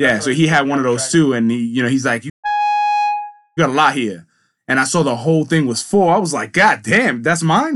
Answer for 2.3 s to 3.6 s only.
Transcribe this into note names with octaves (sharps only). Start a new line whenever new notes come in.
G#5